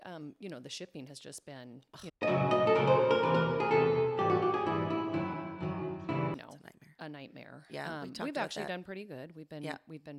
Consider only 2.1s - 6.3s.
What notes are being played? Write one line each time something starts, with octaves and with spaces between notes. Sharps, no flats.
D#5
F#2 C#3 F#3 E5
D#5
A4
F#2 C#3 F#3 A#4
C5
A#4
E2 C3 E3 B4
A#4
G#4
E2 C3 E3 A4
G#2 E3 G3 G4
F#4
G4
G#4
G#2 E3 G3 E4
E4
F#2 D#3 F#3 E4
F#2 D#3 F#3
C#3 E3 G3 E4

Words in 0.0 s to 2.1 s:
um, you know the shipping has just been you